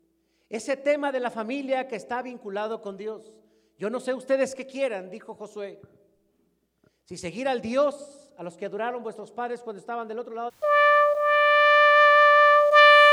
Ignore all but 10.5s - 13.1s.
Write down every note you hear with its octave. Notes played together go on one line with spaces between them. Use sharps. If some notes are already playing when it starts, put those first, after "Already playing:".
D5
D5
D5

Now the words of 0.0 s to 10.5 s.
Ese tema de la familia que está vinculado con Dios. Yo no sé ustedes qué quieran, dijo Josué. Si seguir al Dios a los que adoraron vuestros padres cuando estaban del otro lado